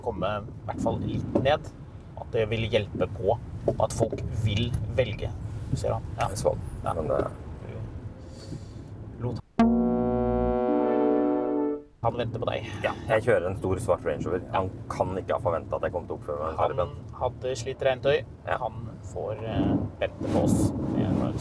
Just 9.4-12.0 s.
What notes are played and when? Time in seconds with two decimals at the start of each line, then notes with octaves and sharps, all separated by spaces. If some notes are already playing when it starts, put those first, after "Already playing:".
9.59 A#1 B2 A#3
10.68 D4 A4